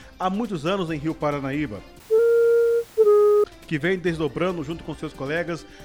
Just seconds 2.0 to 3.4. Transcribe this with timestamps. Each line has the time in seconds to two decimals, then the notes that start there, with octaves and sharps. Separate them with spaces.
2.10 A4
2.19 A#4
2.98 A4
3.05 G#4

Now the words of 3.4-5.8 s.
que vem desdobrando junto com seus colegas